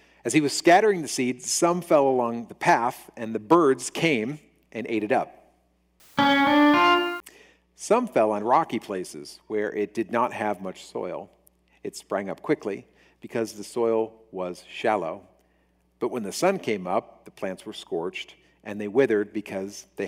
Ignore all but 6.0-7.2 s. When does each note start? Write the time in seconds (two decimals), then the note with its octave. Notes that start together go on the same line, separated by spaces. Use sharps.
6.19 C#4
6.47 D4
6.74 F4